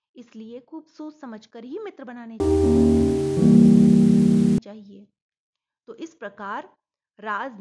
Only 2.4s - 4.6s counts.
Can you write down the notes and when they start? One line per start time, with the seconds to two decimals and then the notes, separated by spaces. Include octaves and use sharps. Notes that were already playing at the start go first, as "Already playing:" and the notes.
Already playing: E2 D#4 G4
2.63 D#3 A#3 C#4
3.00 C#3
3.37 E3 G3 A#3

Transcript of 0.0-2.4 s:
इसलिए खूब सोच समझकर ही मित्र बनाने